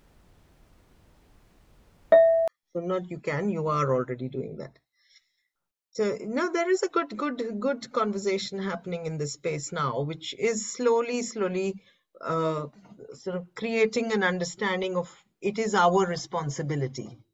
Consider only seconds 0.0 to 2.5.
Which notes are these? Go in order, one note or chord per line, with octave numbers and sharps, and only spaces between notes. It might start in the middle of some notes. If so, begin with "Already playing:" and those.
E5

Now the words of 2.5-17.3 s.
So not you can, you are already doing that. So no, there is a good, good, good conversation happening in this space now, which is slowly, slowly uh, sort of creating an understanding of it is our responsibility.